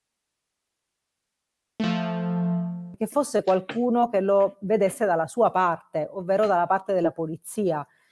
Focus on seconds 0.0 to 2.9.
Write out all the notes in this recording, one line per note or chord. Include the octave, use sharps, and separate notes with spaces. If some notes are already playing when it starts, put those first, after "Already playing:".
F3 A3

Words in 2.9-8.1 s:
che fosse qualcuno che lo vedesse dalla sua parte, ovvero dalla parte della polizia.